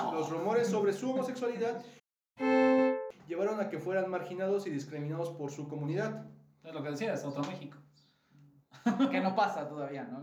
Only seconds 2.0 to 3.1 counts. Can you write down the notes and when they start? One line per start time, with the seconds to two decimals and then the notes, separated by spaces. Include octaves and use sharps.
2.40 C4 A4 C5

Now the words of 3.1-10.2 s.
llevaron a que fueran marginados y discriminados por su comunidad. Es lo que decías, otro México. Que no pasa todavía, ¿no?